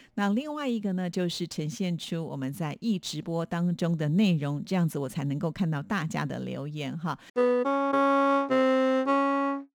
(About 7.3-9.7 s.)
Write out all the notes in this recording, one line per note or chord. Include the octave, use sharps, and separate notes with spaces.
B3
C#4
C#4
C4
C#4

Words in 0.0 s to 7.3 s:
那另外一个呢就是呈现出我们在一直播当中的内容，这样子我才能够看到大家的留言哈。